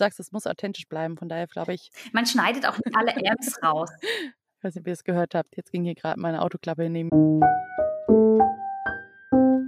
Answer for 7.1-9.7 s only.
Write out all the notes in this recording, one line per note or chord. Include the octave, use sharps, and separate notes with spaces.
D#3
F#5
D#5
A3
G5
G6
C4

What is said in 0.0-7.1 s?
sagst, es muss authentisch bleiben. Von daher glaube ich. Man schneidet auch nicht alle Apps raus. Ich weiß nicht, ob ihr es gehört habt. Jetzt ging hier gerade meine Autoklappe neben